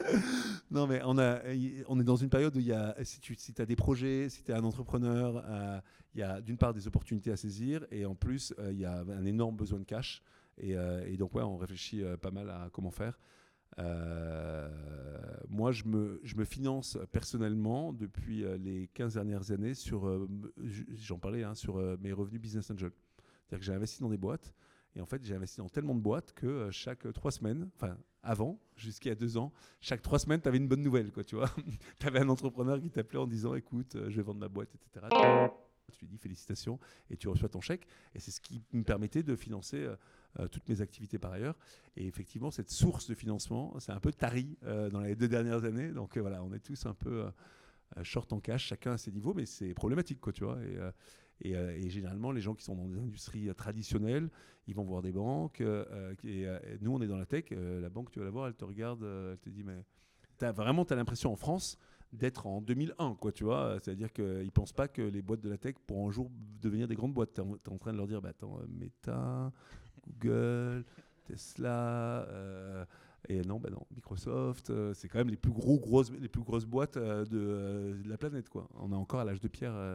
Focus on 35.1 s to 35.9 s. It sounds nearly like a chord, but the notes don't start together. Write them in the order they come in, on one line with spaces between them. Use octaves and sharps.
A#3 C4 G#3 B2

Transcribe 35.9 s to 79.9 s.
Tu lui dis félicitations et tu reçois ton chèque. Et c'est ce qui me permettait de financer euh, toutes mes activités par ailleurs. Et effectivement, cette source de financement, c'est un peu tari dans les deux dernières années. Donc voilà, on est tous un peu short en cash, chacun à ses niveaux, mais c'est problématique, quoi, tu vois. Et, euh, et généralement, les gens qui sont dans des industries euh, traditionnelles, ils vont voir des banques. euh, et, nous, on est dans la tech. la banque, tu vas la voir, elle te regarde, elle te dit, mais as, vraiment, tu as l'impression en France d'être en 2001, quoi, tu vois. C'est-à-dire qu'ils ne pensent pas que les boîtes de la tech pourront un jour devenir des grandes boîtes. Tu es, en train de leur dire, bah, attends, Meta, Google, Tesla. et non, bah non, Microsoft, c'est quand même les plus, gros, grosses, les plus grosses boîtes de, de la planète. Quoi. On est encore à l'âge de pierre